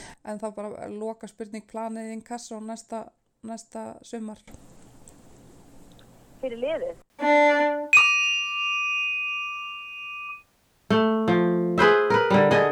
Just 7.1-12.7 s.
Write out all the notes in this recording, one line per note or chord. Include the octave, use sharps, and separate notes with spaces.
D4
D6 D#7
A3
F3
G#4 B4 C5 E5
A#4 B4
D3 G3
D3 G#4 D#5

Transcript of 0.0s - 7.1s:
En þá bara loka spurning planið inn kassa og næsta, næsta sumar. Fyrir liðið?